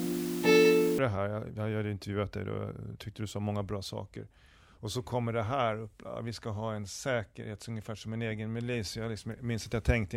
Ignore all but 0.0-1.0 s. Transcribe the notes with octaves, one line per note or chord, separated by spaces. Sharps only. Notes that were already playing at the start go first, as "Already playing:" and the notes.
Already playing: F3 B3 D4 F4
F3 B3 D4 F4 A4